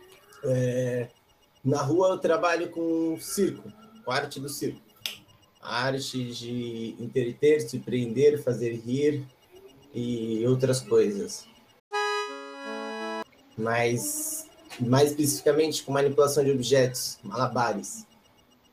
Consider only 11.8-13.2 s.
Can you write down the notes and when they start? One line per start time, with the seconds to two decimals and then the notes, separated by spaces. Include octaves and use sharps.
11.93 G#4 G#5 B5
12.29 C#4
12.65 A3
13.00 E4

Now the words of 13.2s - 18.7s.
Mas mais especificamente com manipulação de objetos, malabares.